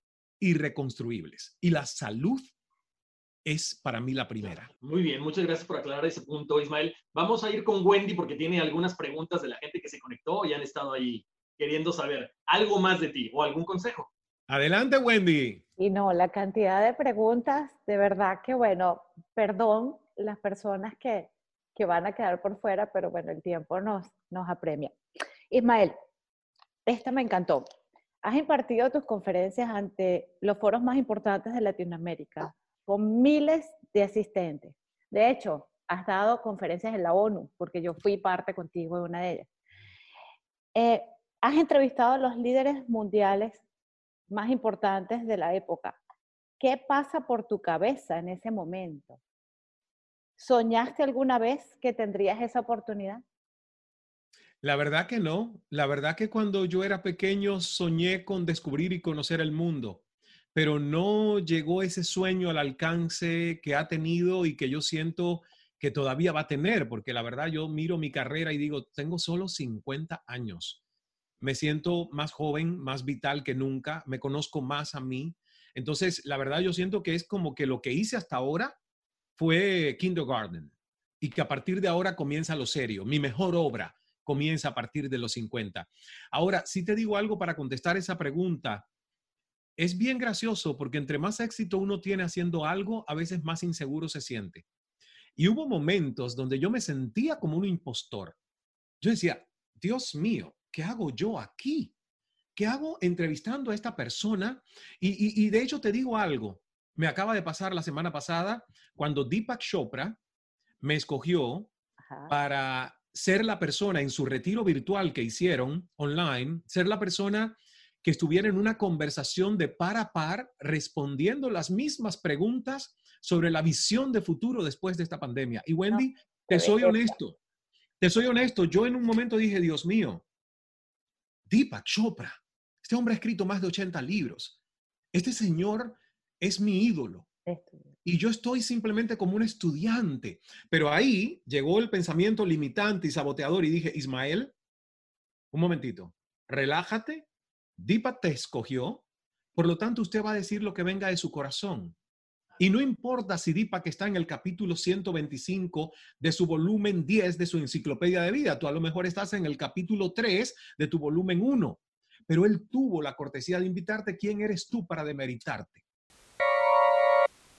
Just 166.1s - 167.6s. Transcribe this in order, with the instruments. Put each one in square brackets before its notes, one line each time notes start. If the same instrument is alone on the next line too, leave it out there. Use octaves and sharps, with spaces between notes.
[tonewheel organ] C#5 D5 F5 A#5 B5 C#6